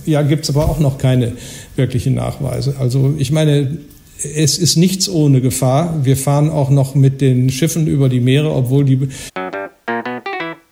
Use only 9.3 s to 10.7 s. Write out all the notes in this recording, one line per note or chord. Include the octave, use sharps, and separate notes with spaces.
F#2 F#3
G2 G3
A#2 A#3
B2 B3
G4
F#4
E3 E4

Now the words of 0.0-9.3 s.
Ja, gibt es aber auch noch keine wirklichen Nachweise. Also ich meine, es ist nichts ohne Gefahr. Wir fahren auch noch mit den Schiffen über die Meere, obwohl die,